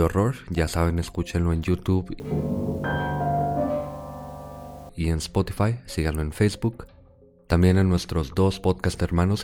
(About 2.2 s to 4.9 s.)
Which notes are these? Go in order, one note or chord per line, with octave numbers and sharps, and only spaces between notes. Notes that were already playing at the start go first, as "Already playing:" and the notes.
Already playing: G1 A3
G1
F2
G1
D2 G6
D3
D3 F5
D3
C4 D5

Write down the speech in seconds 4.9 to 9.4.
y en Spotify, síganlo en Facebook. También a nuestros dos podcast hermanos